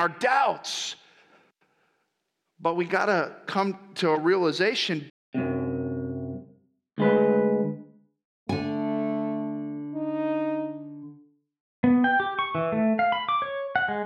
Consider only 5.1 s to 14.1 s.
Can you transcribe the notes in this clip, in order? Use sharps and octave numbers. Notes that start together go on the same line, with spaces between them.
F#2 C3
D2 G#3 B4
D3 A3 G#5
D#4
B3
G5
G4
C#6
E3
A3
F5
B5
D6
C#5
F#5
G#3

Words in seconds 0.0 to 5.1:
our doubts but we got to come to a realization